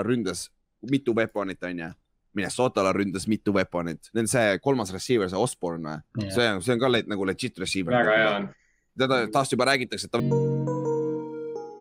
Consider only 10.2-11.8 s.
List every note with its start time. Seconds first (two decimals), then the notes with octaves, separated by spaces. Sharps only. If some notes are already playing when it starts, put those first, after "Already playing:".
Already playing: C#3 F#3 A#3 D#4
10.31 A#4
10.67 B4
10.85 A#4
11.56 G#4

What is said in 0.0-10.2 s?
ründes mitu weapon'it onju. Minnesotal on ründes mitu weapon'it, neil see kolmas receiver, see Osborne või, see on, see on ka le nagu legit receiver. väga hea on. teda, tast juba räägitakse, et ta